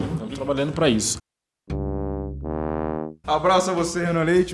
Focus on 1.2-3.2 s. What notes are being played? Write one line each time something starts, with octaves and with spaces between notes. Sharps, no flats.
C#2 G2
D#2